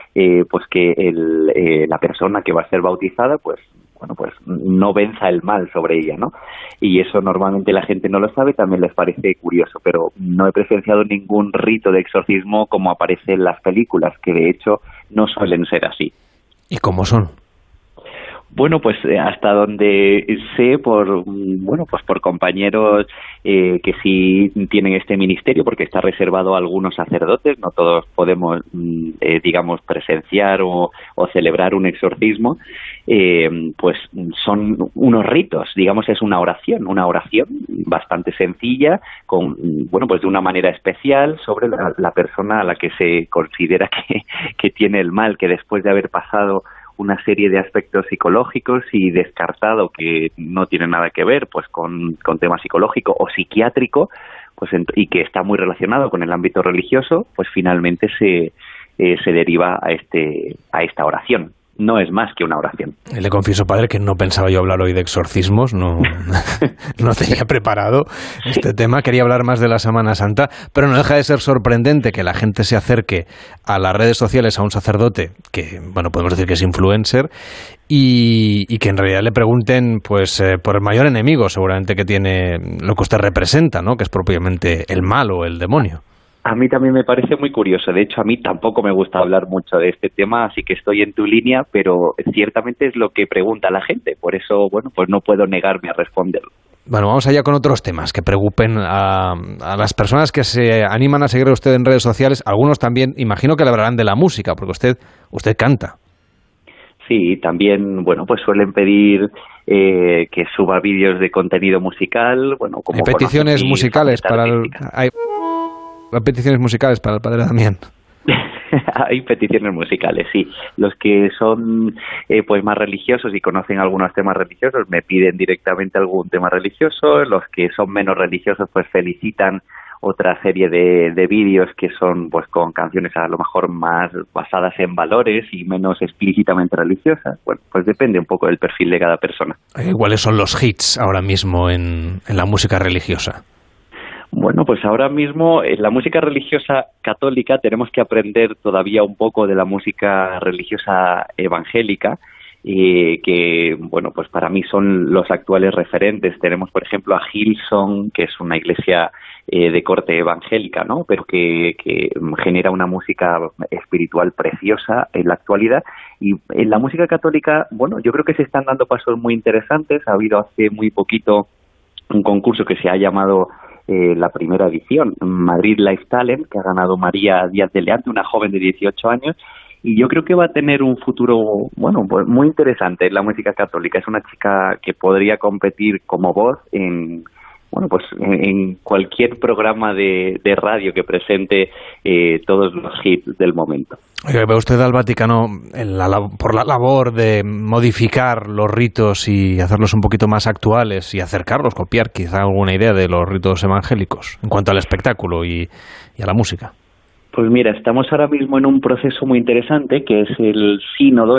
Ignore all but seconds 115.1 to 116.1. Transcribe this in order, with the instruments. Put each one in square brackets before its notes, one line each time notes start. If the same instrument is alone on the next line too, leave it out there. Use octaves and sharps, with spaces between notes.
[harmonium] A#4
G#4
E4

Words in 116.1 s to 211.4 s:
peticiones musicales para el padre Damián. Hay peticiones musicales, sí. Los que son eh, pues más religiosos y conocen algunos temas religiosos me piden directamente algún tema religioso. Los que son menos religiosos pues felicitan otra serie de, de vídeos que son pues con canciones a lo mejor más basadas en valores y menos explícitamente religiosas. Bueno, pues depende un poco del perfil de cada persona. Eh, ¿Cuáles son los hits ahora mismo en, en la música religiosa? Bueno, pues ahora mismo en la música religiosa católica tenemos que aprender todavía un poco de la música religiosa evangélica, eh, que, bueno, pues para mí son los actuales referentes. Tenemos, por ejemplo, a Hillsong, que es una iglesia eh, de corte evangélica, ¿no? Pero que, que genera una música espiritual preciosa en la actualidad. Y en la música católica, bueno, yo creo que se están dando pasos muy interesantes. Ha habido hace muy poquito un concurso que se ha llamado eh, la primera edición, Madrid Life Talent, que ha ganado María Díaz de Leante, una joven de 18 años, y yo creo que va a tener un futuro, bueno, pues muy interesante en la música católica. Es una chica que podría competir como voz en, bueno, pues en, cualquier programa de, de radio que presente eh, todos los hits del momento. ¿Ve usted al Vaticano en la por la labor de modificar los ritos y hacerlos un poquito más actuales y acercarlos, copiar quizá alguna idea de los ritos evangélicos en cuanto al espectáculo y, y a la música? Pues mira, estamos ahora mismo en un proceso muy interesante que es el sínodo.